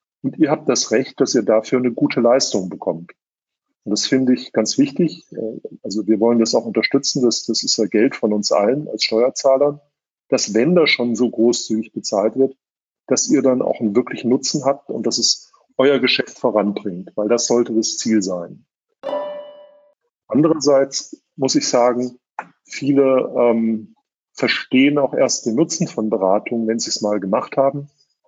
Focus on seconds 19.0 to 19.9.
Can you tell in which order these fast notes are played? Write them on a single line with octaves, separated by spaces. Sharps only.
C#5 D5 B5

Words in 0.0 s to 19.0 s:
und ihr habt das Recht, dass ihr dafür eine gute Leistung bekommt. Und das finde ich ganz wichtig. Äh, also wir wollen das auch unterstützen. Das, das ist ja Geld von uns allen als Steuerzahlern, dass wenn da schon so großzügig bezahlt wird, dass ihr dann auch einen wirklichen Nutzen habt und dass es euer Geschäft voranbringt, weil das sollte das Ziel sein.